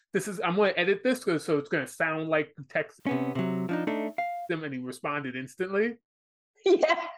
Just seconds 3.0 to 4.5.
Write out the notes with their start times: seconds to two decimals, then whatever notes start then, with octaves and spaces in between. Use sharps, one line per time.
3.07 C3 B3 C#4
3.35 C3 F#3
3.69 F3 D4 D#4
3.87 A3 D4 D#4 A4
4.18 F5